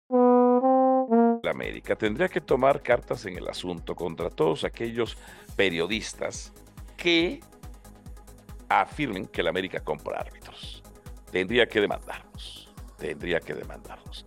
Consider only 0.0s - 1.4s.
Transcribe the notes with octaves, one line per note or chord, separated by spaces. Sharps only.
B3
C4
A#3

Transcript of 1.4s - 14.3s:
la América, tendría que tomar cartas en el asunto contra todos aquellos periodistas que afirmen que la América compra árbitros. Tendría que demandarlos. Tendría que demandarlos.